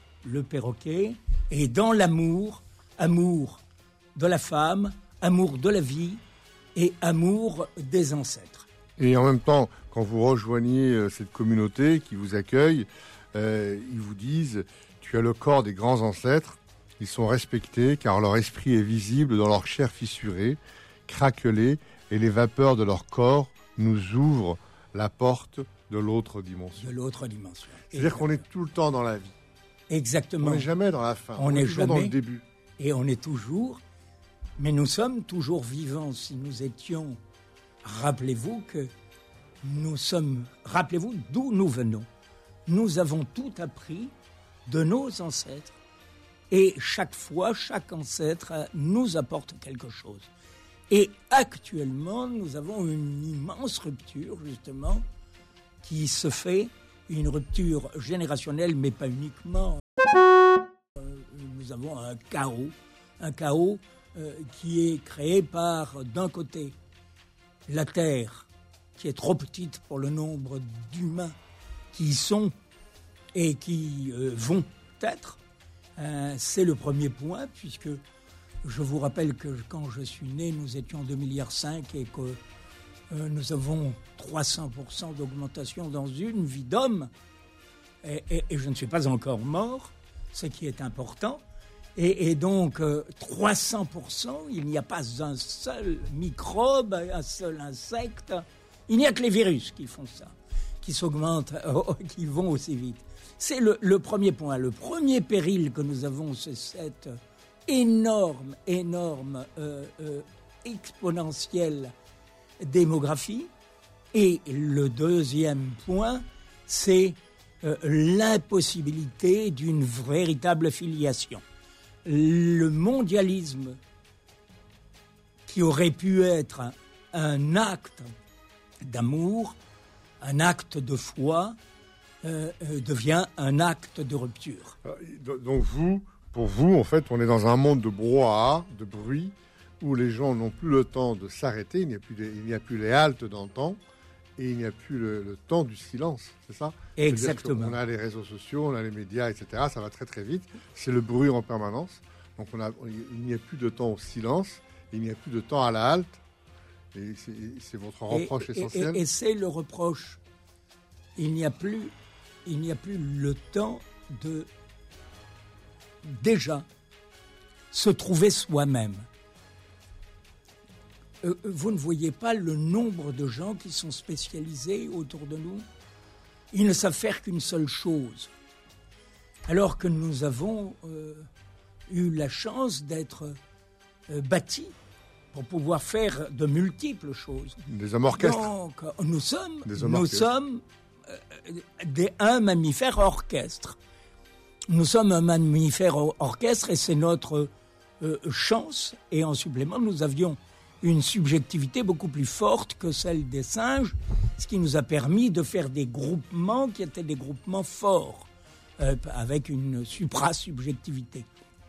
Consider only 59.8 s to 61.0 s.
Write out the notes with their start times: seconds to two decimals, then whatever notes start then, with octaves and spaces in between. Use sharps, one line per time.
59.98 C5
60.06 G#5
60.14 F#4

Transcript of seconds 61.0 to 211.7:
Euh, nous avons un chaos, un chaos euh, qui est créé par, d'un côté, la Terre, qui est trop petite pour le nombre d'humains qui y sont et qui euh, vont être. C'est le premier point, puisque je vous rappelle que quand je suis né, nous étions 2,5 milliards et que nous avons 300% d'augmentation dans une vie d'homme. Et, je ne suis pas encore mort, ce qui est important. Et, donc, 300%, il n'y a pas un seul microbe, un seul insecte il n'y a que les virus qui font ça, qui s'augmentent, qui vont aussi vite. C'est le, premier point. Le premier péril que nous avons, c'est cette énorme, énorme, euh, euh, exponentielle démographie. Et le deuxième point, c'est euh, l'impossibilité d'une véritable filiation. Le mondialisme, qui aurait pu être un acte d'amour, un acte de foi euh, euh, devient un acte de rupture. Donc vous, pour vous, en fait, on est dans un monde de brouhaha, de bruit, où les gens n'ont plus le temps de s'arrêter, il n'y a, plus il n'y a plus les haltes temps, et il n'y a plus le, temps du silence, c'est ça? Exactement. On a les réseaux sociaux, on a les médias, etc. Ça va très très vite. C'est le bruit en permanence. Donc on a, il n'y a plus de temps au silence, il n'y a plus de temps à la halte, et c'est votre reproche essentiel. Et, c'est le reproche. Il n'y a plus, il n'y a plus le temps de déjà se trouver soi-même. Euh, vous ne voyez pas le nombre de gens qui sont spécialisés autour de nous? Ils ne savent faire qu'une seule chose. Alors que nous avons euh, eu la chance d'être euh, bâtis pour pouvoir faire de multiples choses. Des hommes orchestres. Donc, nous sommes, nous sommes des, un mammifère orchestre. Nous sommes un mammifère orchestre et c'est notre chance. Et en supplément, nous avions une subjectivité beaucoup plus forte que celle des singes, ce qui nous a permis de faire des groupements qui étaient des groupements forts, euh, avec une supra-subjectivité.